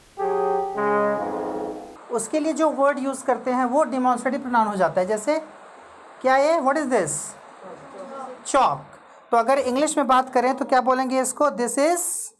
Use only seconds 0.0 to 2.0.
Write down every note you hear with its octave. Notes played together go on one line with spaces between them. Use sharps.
F#3 G4 G#4
C#3 G#3
B1 F2 G#2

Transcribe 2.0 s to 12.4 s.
उसके लिए जो वर्ड यूज़ करते हैं, वो डिमॉन्स्ट्रेटिव प्रोनाउन हो जाता है। जैसे, क्या ये? व्हाट इज़ दिस चौक तो अगर इंग्लिश में बात करें तो क्या बोलेंगे इसको? This is